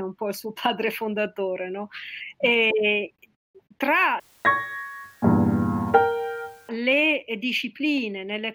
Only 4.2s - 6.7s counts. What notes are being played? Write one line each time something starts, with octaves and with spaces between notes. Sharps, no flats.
C#6 G#6 A#6
E2 G2 A#2
A#4 G5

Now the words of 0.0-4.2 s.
è un po' il suo padre fondatore, no? E, tra